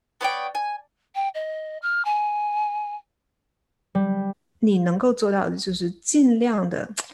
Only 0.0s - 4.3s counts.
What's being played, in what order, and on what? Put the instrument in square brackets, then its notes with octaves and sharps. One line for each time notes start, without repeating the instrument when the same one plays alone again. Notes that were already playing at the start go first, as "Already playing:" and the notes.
[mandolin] B3 C#5 D5 G5
G#5
[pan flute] G5
D#5
F6
G#5
[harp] G3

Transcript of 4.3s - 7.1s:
你能够做到的，就是尽量的。